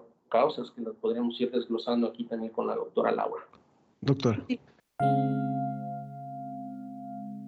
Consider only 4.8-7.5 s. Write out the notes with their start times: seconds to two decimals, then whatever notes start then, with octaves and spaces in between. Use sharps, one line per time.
5.00 C#3 G#3 C4 F5